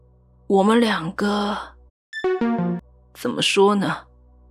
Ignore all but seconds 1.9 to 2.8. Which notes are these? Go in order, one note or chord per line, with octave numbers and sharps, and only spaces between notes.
A6
F#4
A#3
F3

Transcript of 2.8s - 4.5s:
怎么说呢？